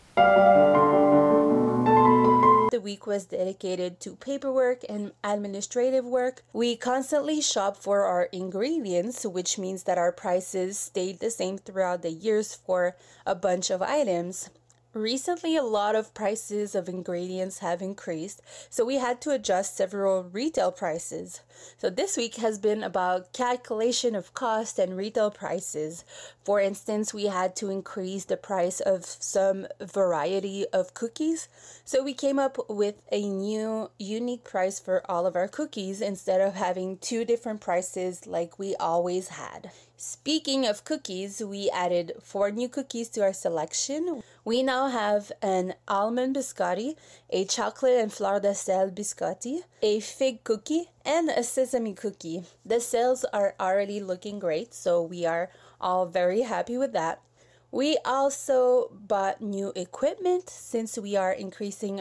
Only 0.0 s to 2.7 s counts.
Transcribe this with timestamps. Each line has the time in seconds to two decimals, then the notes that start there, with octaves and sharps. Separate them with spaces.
0.17 G3 F5
0.36 G3
0.46 F5
0.55 D3
0.74 D3 C6
0.93 G3
1.12 D3
1.30 A3
1.49 B2
1.67 B2
1.86 A3 A5
1.97 C6
2.05 B2 B5
2.24 A3 B5
2.43 A3 C6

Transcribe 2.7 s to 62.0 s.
the week was dedicated to paperwork and administrative work. We constantly shop for our ingredients, which means that our prices stayed the same throughout the years for a bunch of items. Recently, a lot of prices of ingredients have increased, so we had to adjust several retail prices. So this week has been about calculation of cost and retail prices. For instance, we had to increase the price of some variety of cookies. So we came up with a new unique price for all of our cookies instead of having two different prices like we always had. Speaking of cookies, we added four new cookies to our selection. We now have an almond biscotti, a chocolate and fleur de sel biscotti, a fig cookie, and a sesame cookie. The sales are already looking great, so we are all very happy with that. We also bought new equipment since we are increasing